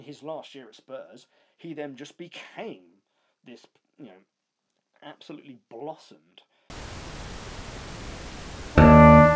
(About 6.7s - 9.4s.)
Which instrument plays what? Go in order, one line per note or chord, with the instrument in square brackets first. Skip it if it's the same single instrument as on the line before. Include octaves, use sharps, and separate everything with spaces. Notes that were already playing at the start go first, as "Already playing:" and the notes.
[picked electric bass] D#2 [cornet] D4